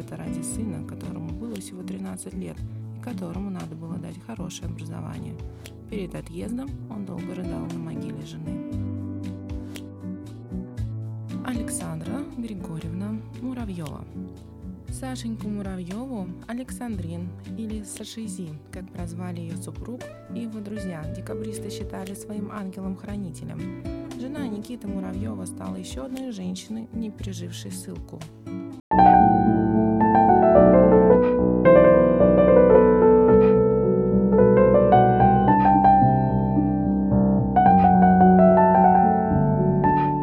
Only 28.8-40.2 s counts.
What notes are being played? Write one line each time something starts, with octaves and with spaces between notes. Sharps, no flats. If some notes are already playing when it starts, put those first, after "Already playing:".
B1 A5
G5
F#5
G5
A2
A2
A3
A3 A5
G5
F#3 F#5
E5
B1 D5
C5
A3
A4
B3 B4
B1
E3 C5
D5
C5
B3
B1 D5
D5
B3 C5
B4
A4
B3 B4
B3 A4
C2 A4
C2
F#3
C2
A4
B2 B4
C5
C2
D5
B2 F#5
C2 G5
D4 A5
G5
D4
G5
C3
C2
D4
C2
C2
C2
F#5
F#2 G5
F#5
F#2
F#5
F#3 F#5
E5
F#3
A5
F#3 G5
F#5
G5
A3
G1
F#3
D3 A5